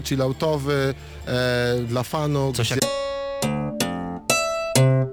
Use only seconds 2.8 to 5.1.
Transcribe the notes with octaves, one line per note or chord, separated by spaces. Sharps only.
C#4
D2
F2
E5
C3